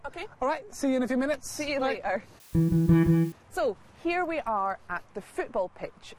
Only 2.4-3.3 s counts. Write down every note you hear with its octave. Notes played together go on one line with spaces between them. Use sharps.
E3
E3
E3
E3